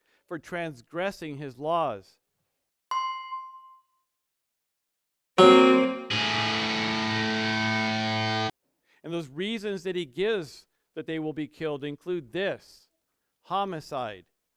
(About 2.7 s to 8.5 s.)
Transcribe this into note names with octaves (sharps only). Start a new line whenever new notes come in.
C6
F#3 A#3 C4
A2 G#4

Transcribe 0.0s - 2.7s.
for transgressing his laws.